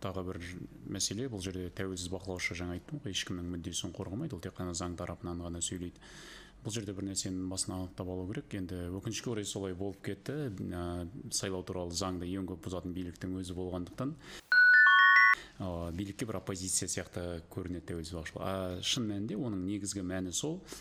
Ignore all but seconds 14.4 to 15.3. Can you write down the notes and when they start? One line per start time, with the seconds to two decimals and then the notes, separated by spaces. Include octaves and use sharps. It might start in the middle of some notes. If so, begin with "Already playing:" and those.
14.52 F#6
14.74 A6
14.87 C#6
14.99 A#6
15.16 B6